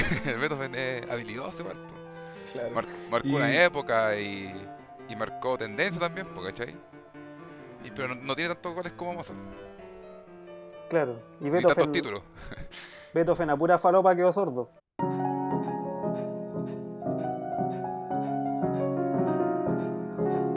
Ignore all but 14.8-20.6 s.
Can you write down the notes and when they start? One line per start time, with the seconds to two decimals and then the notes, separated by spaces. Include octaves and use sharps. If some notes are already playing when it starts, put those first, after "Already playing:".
14.99 C#3 F#3 A#5
15.19 F#5
15.25 G#5
15.50 C3 F3 G#3 A#5
15.68 G#5
15.85 C#5
16.03 C3 F3 G#3 D#5
16.54 C3 F3 G#3
17.02 F5
17.06 C3 D#3 F#3 D#5
17.24 F#5
17.42 F5
17.52 F5
17.58 C3 F#3 F#5
17.84 G#5
18.10 C#3 G#3 F#5
18.27 F5
18.46 F5
18.62 C#3 F#3 D#5
18.80 C#5
18.97 F4
19.14 C3 F#3 F4
19.27 D#4
19.40 F4
19.66 C3 F3 G#3
20.18 C#3 F3 G#3 G#4
20.25 F#4
20.34 F4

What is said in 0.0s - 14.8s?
el Beethoven es habilidoso igual. Claro. Mar- marcó Y- una época y, y marcó tendencia también, ¿cachai? Y, pero no, no tiene tantos goles como Mozart. claro. Y Ni tantos Beethoven, títulos. Beethoven a pura falopa quedó sordo.